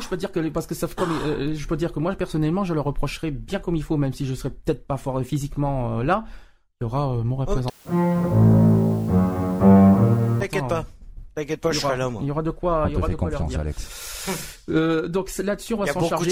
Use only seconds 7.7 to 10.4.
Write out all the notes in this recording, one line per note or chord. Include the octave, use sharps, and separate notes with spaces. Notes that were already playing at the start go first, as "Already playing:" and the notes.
F3
A1
F#2
G2
A#2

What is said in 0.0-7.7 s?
Je peux dire que parce que ça, comme, euh, je peux dire que moi personnellement, je le reprocherai bien comme il faut, même si je serais peut-être pas fort physiquement euh, là. Il y aura euh, mon Oh, représentant.